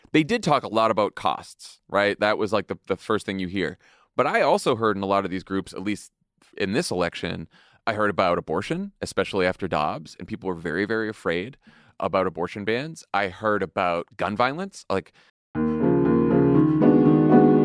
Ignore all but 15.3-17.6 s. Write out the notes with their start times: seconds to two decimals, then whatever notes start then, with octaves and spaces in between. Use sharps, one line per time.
15.55 D#2
15.80 C#3 F3
16.05 D#2
16.30 C#3 F3
16.54 D#3
16.80 G#3 B3 D4 F#4
17.06 D#3
17.29 G#3 B3 D4 F#4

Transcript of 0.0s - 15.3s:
they did talk a lot about costs, right? That was like the, the first thing you hear. But I also heard in a lot of these groups, at least in this election, I heard about abortion, especially after Dobbs, and people were very, very afraid about abortion bans. I heard about gun violence. Like,